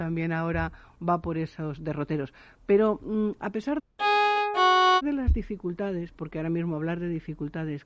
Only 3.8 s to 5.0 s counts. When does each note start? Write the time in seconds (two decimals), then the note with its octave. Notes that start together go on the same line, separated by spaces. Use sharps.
4.01 G#4
4.56 F#4